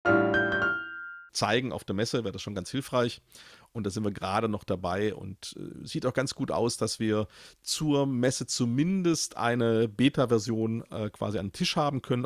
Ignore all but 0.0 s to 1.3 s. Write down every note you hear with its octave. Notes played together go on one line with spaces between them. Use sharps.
A1 A2 G3 D4 F4 F6
G6
G6
F6